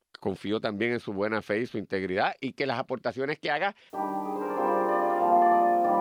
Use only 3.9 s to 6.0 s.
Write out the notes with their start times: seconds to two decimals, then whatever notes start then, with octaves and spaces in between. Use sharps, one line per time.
3.93 D#3 G3 D4 G4
4.25 G#4
4.36 C5
4.41 A#4
4.50 D5
4.57 G3 C4 F4 C5
4.67 D5
4.77 C5
4.88 D5
4.99 D#5
5.10 F5
5.20 F3 A#3 F4
5.42 D5
5.52 D#5
5.84 D#3 G3 D5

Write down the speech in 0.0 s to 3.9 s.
confío también en su buena fe y su integridad y que las aportaciones que haga